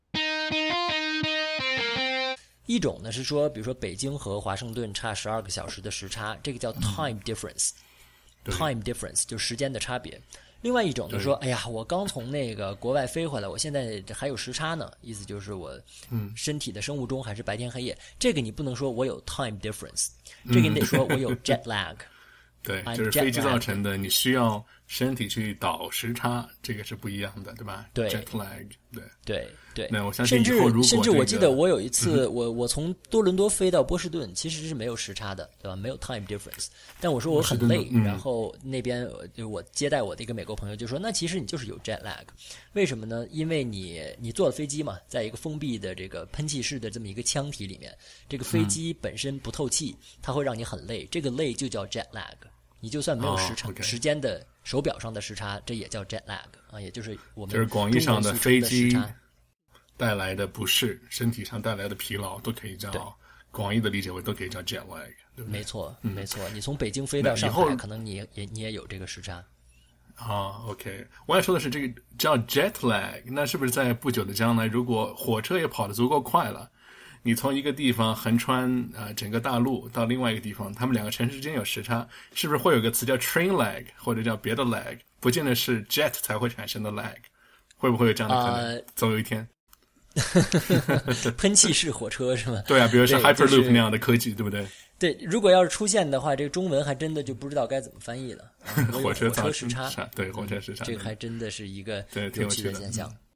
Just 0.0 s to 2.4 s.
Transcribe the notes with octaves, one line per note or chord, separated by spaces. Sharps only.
D#4
D#4
F4
D#4
D#4
C4
A#3
C4